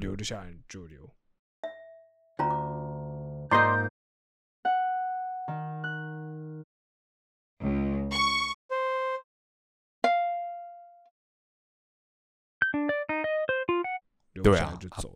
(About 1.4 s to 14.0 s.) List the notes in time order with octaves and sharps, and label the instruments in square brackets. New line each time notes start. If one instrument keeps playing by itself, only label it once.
[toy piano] E5
[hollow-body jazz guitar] D2 [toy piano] C#4 F4 A#5
[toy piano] D6
[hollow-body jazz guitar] G#2 A#3 D#5 [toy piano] F4 A#5 [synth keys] D5 C6 [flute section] G6
[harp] F#5
D#3
F#6
[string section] C#2
C#6
[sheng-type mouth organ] C5
[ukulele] F5
[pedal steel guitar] G6
D4
D5
D#4
D#5
C5
F4
F#5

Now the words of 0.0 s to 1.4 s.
留得下来就留，